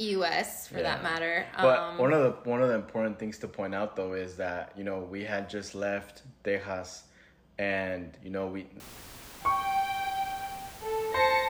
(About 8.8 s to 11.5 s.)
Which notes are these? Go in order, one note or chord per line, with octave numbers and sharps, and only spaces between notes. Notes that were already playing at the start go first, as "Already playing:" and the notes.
G5 C#6
A4
C5 A5 A#6 C#7